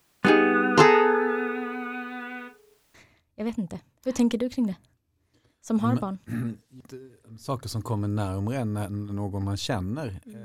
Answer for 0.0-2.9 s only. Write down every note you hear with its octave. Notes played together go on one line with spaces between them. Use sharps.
G3 B3 D#4 G#4
G#4 A4 A#5 C6